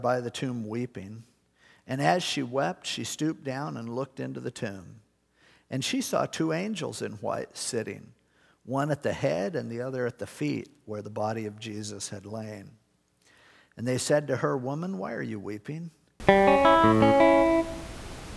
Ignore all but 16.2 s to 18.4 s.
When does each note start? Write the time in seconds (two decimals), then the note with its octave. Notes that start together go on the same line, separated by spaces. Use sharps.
16.29 G3
16.47 C#4
16.65 E4
16.84 A2
17.02 C#4
17.20 E4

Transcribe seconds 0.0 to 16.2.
by the tomb weeping. And as she wept, she stooped down and looked into the tomb. And she saw two angels in white sitting, one at the head and the other at the feet, where the body of Jesus had lain. And they said to her, Woman, why are you weeping?